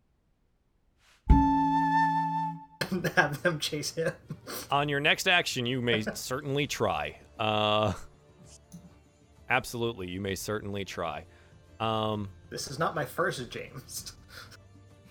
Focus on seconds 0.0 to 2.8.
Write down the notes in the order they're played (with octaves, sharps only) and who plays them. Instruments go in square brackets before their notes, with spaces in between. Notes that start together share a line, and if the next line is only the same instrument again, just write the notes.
[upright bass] E3 C#4 [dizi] A5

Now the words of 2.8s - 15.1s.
and have them chase him? on your next action, you may certainly try. Uh, absolutely, you may certainly try. Um, This is not my first James.